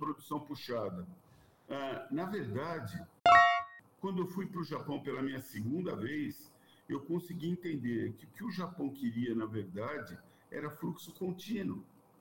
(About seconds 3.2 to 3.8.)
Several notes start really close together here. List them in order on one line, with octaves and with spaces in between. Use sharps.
F5 E6 C#6 A#6